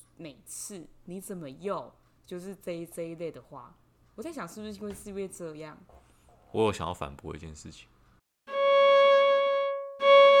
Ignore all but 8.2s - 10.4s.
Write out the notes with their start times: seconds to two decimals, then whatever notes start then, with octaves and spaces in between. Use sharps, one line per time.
8.53 C#5
10.03 C#5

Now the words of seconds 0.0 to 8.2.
每次你怎么又就是这一这一类的话。我在想是不是因为是因为这样？我有想要反驳一件事情。